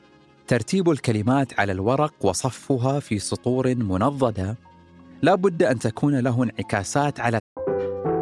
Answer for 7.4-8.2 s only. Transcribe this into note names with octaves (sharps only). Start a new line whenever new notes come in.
C5
F#2 G4 B4
E3 F#4 A4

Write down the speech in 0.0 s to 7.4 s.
ترتيب الكلمات على الورق وصفها في سطور منضدة لا بد أن تكون له انعكاسات على